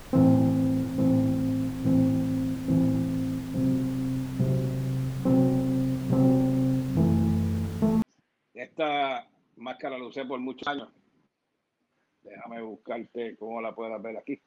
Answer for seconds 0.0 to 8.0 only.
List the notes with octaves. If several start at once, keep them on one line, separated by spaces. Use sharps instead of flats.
A2 E3 C4
A2 E3 C4
A2 E3 C4
A2 E3 C4
C3 F#3 C4
C3 F#3 C4
C3 F#3 C4
C3 F#3 C4
F#2 E3 A3
E3 A3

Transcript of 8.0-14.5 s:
Esta máscara la usé por muchos años. Déjame buscarte cómo la puedes ver aquí.